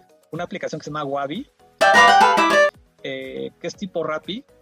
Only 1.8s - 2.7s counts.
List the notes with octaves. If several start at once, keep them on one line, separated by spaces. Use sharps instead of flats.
D5 E5 G5
A#4 B4 F5 D6
F#5 G5
A4 B4 F5
E4 E5 D6
C#5 D5